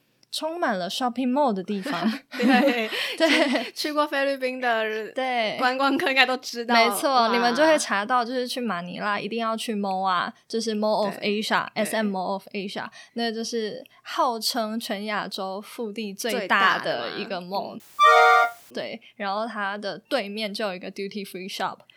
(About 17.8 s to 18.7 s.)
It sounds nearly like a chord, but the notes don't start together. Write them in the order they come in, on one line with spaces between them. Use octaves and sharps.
D6 D#5 A#4 F#5 F5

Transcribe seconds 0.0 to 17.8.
充满了 shopping mall 的地方。对 对。去过菲律宾的 对，观光客应该都知道，没错，你们就会查到，就是去马尼拉一定要去 mall 啊，就是 Mall of Asia，SM Mall of Asia，那就是号称全亚洲腹地最最大大的一个 mall，、嗯。